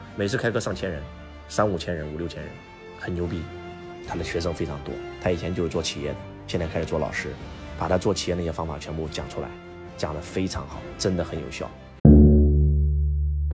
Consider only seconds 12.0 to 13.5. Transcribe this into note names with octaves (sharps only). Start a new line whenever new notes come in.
D2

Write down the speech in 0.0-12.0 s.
每次开课上千人，三五千人，五六千人，很牛逼。他的学生非常多，他以前就是做企业的，现在开始做老师，把他做企业那些方法全部讲出来，讲的非常好，真的很有效。